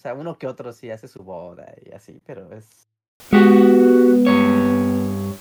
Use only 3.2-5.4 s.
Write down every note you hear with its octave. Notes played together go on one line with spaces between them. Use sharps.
G#3 B3 F#4 G4 F#5
G2 C#5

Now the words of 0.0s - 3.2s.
O sea, uno que otro sí hace su boda y así, pero es.